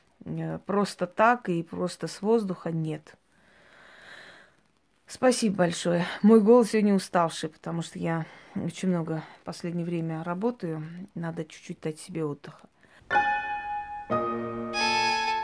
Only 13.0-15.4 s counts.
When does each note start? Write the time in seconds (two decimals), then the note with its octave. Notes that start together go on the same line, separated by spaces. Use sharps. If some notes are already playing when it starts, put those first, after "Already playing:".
13.11 G#5 F#6 A6
14.10 A#2 D#5 D#6
14.74 A4 G#5